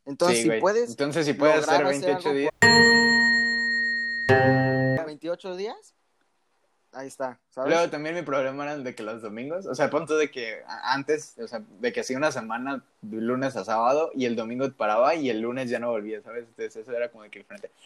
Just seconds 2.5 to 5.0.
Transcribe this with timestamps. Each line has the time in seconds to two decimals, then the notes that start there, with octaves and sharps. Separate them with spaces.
2.62 A#3 A#6
4.29 C3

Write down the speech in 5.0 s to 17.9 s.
por 28 días, ahí está, ¿sabes? Luego también mi problema era el de que los domingos, o sea, a punto de que a- antes, o sea, de que hacía una semana de lunes a sábado y el domingo paraba y el lunes ya no volvía, ¿sabes? Entonces eso era como que diferente.